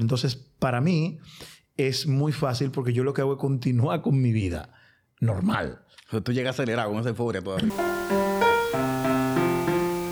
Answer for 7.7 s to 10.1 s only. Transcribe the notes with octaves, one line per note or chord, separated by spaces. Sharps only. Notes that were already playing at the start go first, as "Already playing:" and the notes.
Already playing: G3
F4
G3
A#4
C3
C3
F3
F3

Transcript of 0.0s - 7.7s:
Entonces, para mí es muy fácil porque yo lo que hago es continuar con mi vida normal. O sea, tú llegas acelerado con esa euforia todavía.